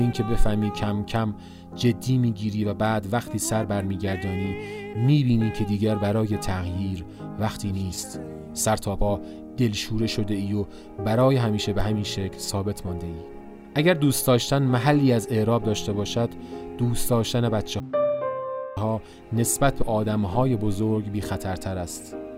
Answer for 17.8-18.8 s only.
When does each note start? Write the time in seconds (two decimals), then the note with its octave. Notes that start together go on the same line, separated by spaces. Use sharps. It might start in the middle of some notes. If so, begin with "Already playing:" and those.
Already playing: C3
17.93 D5
18.21 C5